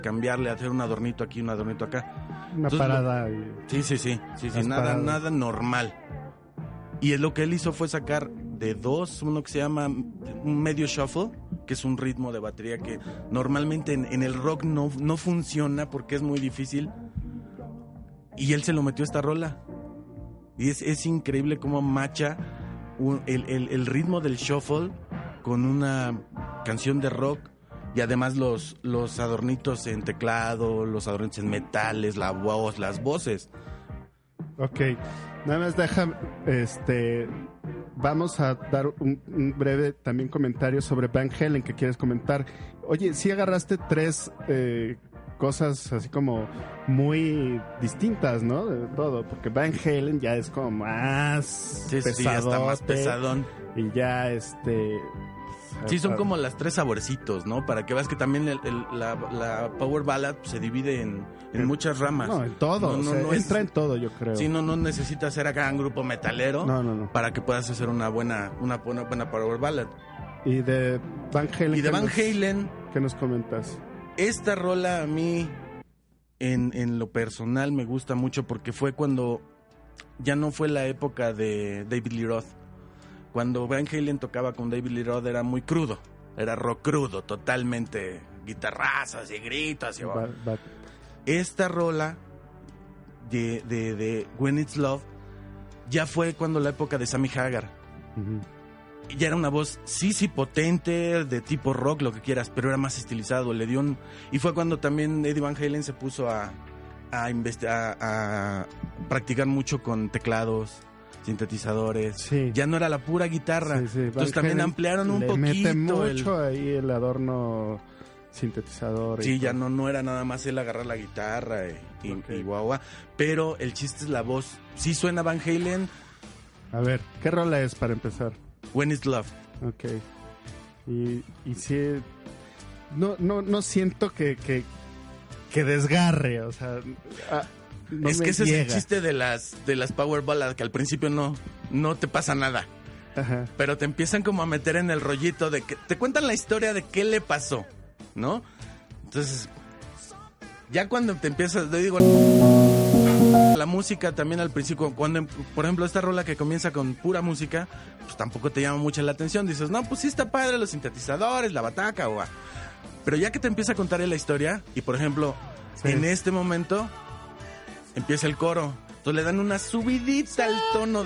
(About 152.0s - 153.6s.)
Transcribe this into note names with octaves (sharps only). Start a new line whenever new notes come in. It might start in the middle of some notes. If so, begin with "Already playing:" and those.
Already playing: B2 F#3 A#3 C#5
B2
B2
B2
A#3
A#3
F5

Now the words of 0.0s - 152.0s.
cambiarle, hacer un adornito aquí, un adornito acá. Una Entonces, parada. Sí, sí, sí, sí, sí, nada, paradas. nada normal. Y es lo que él hizo fue sacar de dos, uno que se llama un medio shuffle, que es un ritmo de batería que normalmente en, el rock no, no funciona porque es muy difícil. Y él se lo metió a esta rola. Y es, es increíble cómo macha el, el- ritmo del shuffle con una canción de rock. Y además los, los adornitos en teclado, los adornitos en metales, la voz, las voces. Ok, nada más deja, este, vamos a dar un, un breve también comentario sobre Van Halen que quieres comentar. Oye, sí agarraste tres eh, cosas así como muy distintas, ¿no? De todo, porque Van Halen ya es como más Sí, sí, ya está más pesadón. y ya este. Sí, son ah, como las tres saborcitos, ¿no? Para que veas que también el- el- la, la Power Ballad se divide en, en muchas ramas. No, en todo, No, no, o sea, no es- entra en todo, yo creo. Sí, no, no necesitas ser acá un grupo metalero No, no, no. para que puedas hacer una buena, una buena, buena Power Ballad. Y de Van Halen. Y de ¿qué Van nos- Halen, ¿Qué nos comentas? esta rola a mí, en, en lo personal, me gusta mucho porque fue cuando ya no fue la época de David Lee Roth. Cuando Van Halen tocaba con David Lee Roth era muy crudo. Era rock crudo, totalmente guitarrazas y gritos y esta rola de, de, de When It's Love ya fue cuando la época de Sammy Hagar. Ya era una voz, sí, sí, potente, de tipo rock, lo que quieras, pero era más estilizado. Le dio un. Y fue cuando también Eddie Van Halen se puso a, a, a, a practicar mucho con teclados, sintetizadores. Sí. Ya no era la pura guitarra. Sí, sí, Entonces también ampliaron un le poquito. Mete el- mucho ahí el adorno sintetizador. y Sí, ya no, no era nada más él agarrar la guitarra y, y, Ok. y guau, guau. Pero el chiste es la voz. Sí suena Van Halen, A ver, ¿qué rola es para empezar? When It's Love. Ok. Y, y sí. No, no, no siento que, que, que desgarre, o sea. No es me que ese es el llega. chiste de las, de las Power Ballads, que al principio no, no te pasa nada. Ajá. Pero te empiezan como a meter en el rollito de que te cuentan la historia de qué le pasó, ¿no? Entonces, ya cuando te empiezas, te digo,